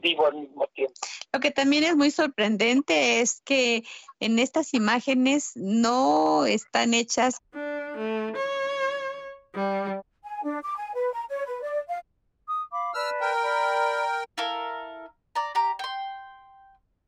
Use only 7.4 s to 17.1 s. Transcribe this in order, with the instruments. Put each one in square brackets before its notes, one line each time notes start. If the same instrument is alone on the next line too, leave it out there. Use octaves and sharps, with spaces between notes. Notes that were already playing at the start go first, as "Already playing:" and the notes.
[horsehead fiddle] D4
A3
C#5
G3
[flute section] G#5
D4
D6
G#5
B4
A#5
C#5
B4
D5
F5
D#6
F5 B5 D6
[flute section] B4 D5 A5 [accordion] E6 F6
[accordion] A#4 G5
[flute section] D5 B5
[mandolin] E4 A4 A#4 F5
D5 A#5
G4 A#5
G5 C6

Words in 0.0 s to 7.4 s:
vivo al mismo tiempo. Lo que también es muy sorprendente es que en estas imágenes no están hechas